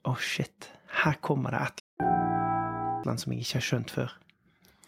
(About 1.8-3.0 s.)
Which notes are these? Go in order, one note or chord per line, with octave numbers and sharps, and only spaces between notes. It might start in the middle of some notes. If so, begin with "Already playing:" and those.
A#1 E4 F#5 G5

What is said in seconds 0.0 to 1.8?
å oh shit, her kommer det et